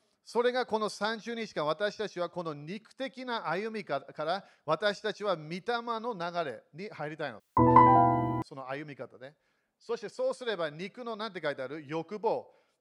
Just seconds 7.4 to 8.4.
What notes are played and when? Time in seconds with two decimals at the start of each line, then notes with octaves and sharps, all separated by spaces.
7.57 B2 B3 E4 B5
7.66 A5
7.76 B5
7.86 G5
7.95 F5